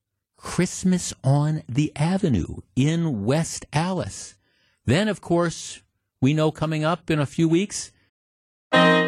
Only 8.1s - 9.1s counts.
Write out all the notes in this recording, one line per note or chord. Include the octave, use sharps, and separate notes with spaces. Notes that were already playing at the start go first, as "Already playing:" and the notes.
F3 C4 C#4 D#4 A#4 D#5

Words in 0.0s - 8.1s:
Christmas on the Avenue in West Allis. Then, of course, we know coming up in a few weeks,